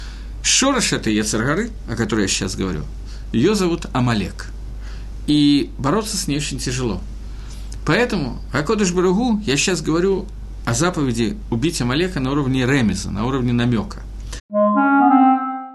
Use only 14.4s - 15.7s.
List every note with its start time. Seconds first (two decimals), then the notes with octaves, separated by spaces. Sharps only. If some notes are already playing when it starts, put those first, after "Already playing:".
14.53 G#3
14.76 C#4
15.01 B3
15.10 C4